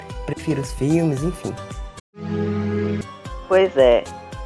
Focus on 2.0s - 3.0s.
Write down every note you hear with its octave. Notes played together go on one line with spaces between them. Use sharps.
G2 E3 G#3 G#4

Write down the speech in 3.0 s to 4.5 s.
Pois é.